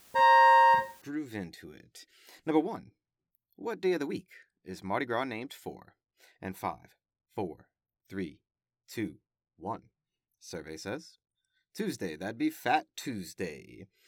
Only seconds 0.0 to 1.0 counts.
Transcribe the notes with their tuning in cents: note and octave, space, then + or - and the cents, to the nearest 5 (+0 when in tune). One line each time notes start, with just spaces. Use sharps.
C5 +30 A#5 +0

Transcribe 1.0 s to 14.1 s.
groove into it. Number one, what day of the week is Mardi Gras named for? And five, four, three, two, one. Survey says Tuesday, that'd be Fat Tuesday.